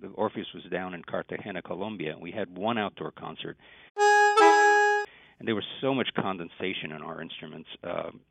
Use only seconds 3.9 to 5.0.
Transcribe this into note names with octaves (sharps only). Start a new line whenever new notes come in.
G#4
A4
E4 G#4